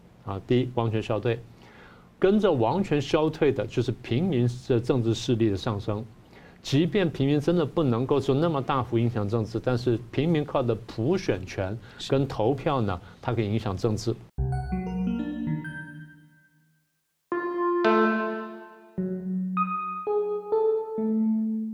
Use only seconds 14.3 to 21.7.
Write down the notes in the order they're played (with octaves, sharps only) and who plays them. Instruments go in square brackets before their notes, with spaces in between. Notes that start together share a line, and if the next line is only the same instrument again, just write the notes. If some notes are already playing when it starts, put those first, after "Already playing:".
[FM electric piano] C2
F#5
F#3
A#4
A#3
D4
D#3
G6
[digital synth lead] F4
[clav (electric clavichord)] A3
[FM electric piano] F#3
D#6
G#4
A4
A3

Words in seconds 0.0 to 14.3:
啊，第一，王权消退，跟着王权消退的就是平民的政治势力的上升。即便平民真的不能够说那么大幅影响政治，但是平民靠的普选权跟投票呢，它可以影响政治。